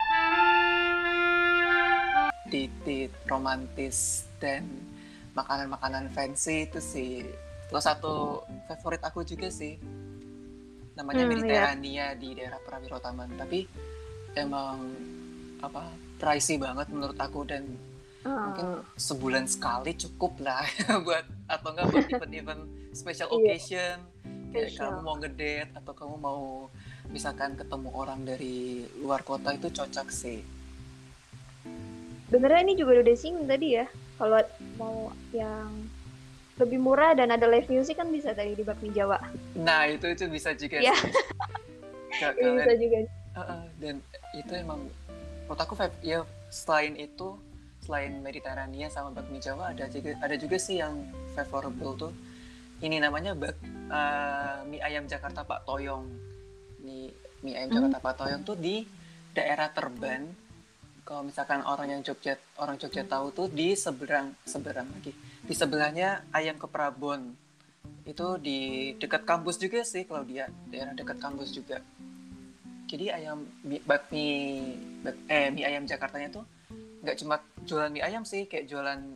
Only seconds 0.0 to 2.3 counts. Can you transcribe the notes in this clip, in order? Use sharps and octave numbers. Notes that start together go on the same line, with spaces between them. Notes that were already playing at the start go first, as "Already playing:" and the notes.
Already playing: A5
E4
F4
F4
G5
D4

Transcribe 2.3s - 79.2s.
date romantis dan makanan-makanan fancy itu sih salah satu favorit aku juga sih. Namanya Hmm, Mediterania di daerah Prawiro Taman. Tapi emang apa pricey banget menurut aku dan mungkin Ah, sebulan sekali cukup lah buat atau enggak buat event-event special Iya. occasion kayak Special. kamu mau ngedate atau kamu mau misalkan ketemu orang dari luar kota itu cocok sih Benernya ini juga udah disinggung tadi ya. Kalau mau yang lebih murah dan ada live music kan bisa tadi di Bakmi Jawa. nah itu itu bisa juga Iya. Ka- Ini bisa juga. Heeh, dan itu emang menurut aku vibe- ya selain itu selain Mediterania sama bakmi Jawa ada juga ada juga sih yang favorable tuh ini namanya bak eh, mie ayam Jakarta Pak Toyong. Mie mie ayam Hmm. Jakarta Pak Toyong tuh di daerah Terban. Kalau misalkan orang yang Jogja orang Jogja tahu tuh di seberang seberang lagi. Di sebelahnya ayam ke Prabon itu di dekat kampus juga sih Claudia. Daerah dekat kampus juga. Jadi ayam mie, bakmi bak- eh mie ayam Jakartanya tuh nggak cuma jualan mie ayam sih kayak jualan